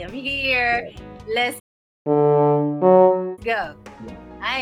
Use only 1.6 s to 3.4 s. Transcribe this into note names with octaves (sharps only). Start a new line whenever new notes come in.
D3
F#3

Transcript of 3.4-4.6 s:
go. I